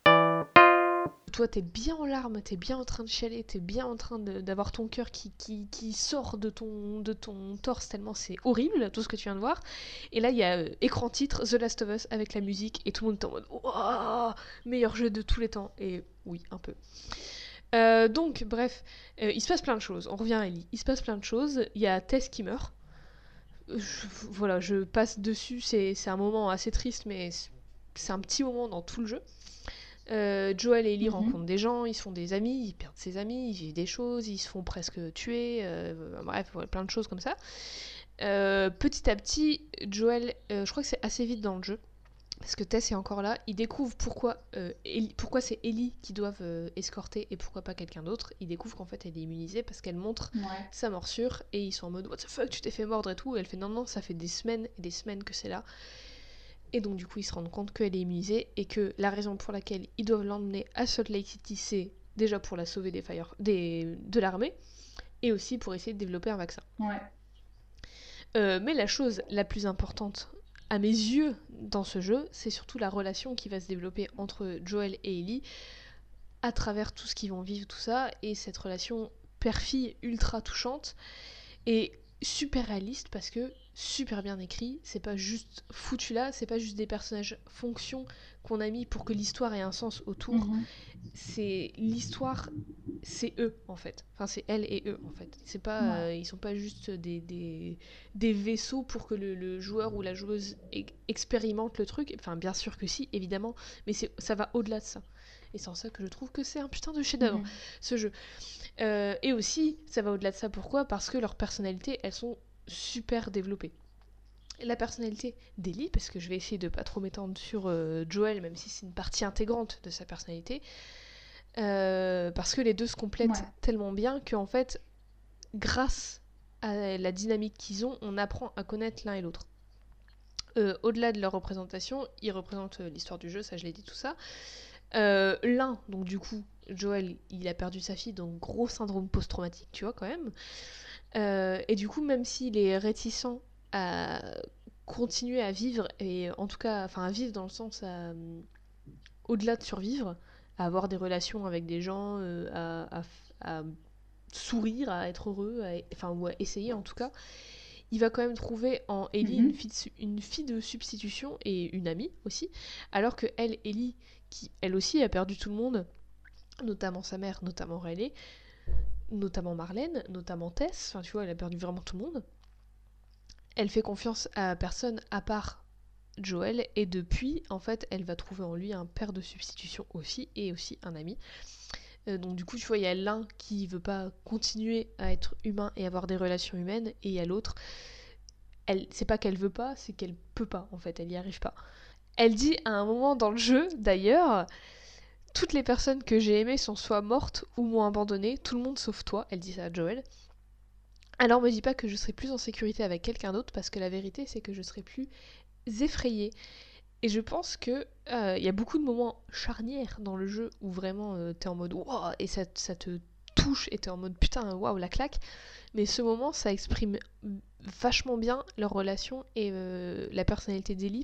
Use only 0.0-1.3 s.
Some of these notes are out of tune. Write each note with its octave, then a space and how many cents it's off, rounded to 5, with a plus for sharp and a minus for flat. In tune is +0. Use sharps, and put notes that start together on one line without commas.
E3 +0 D5 +0
F4 +0 C5 +0 D#5 -10